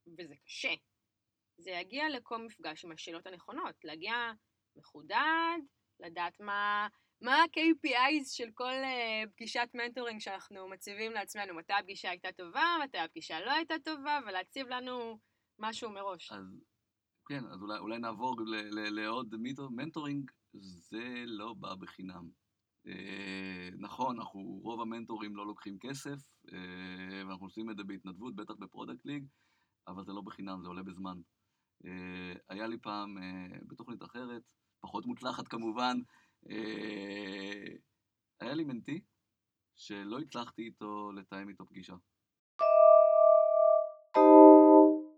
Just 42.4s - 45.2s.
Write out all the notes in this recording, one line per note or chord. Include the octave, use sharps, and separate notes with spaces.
D#5 E5 D6
D#4 G4 C5 D#5 A5 B5